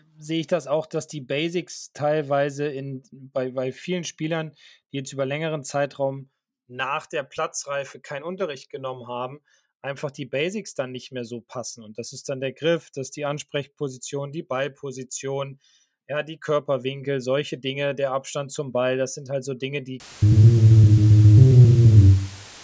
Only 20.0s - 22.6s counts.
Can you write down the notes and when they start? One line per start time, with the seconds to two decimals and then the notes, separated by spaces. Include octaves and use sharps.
20.22 G#2
20.32 A2
20.43 A#2
20.57 A2
20.70 A2
20.83 G#2
20.97 G#2
21.10 G#2
21.24 G#2
21.38 C3
21.51 B2
21.64 A#2
21.75 A#2
21.85 A2
21.96 G2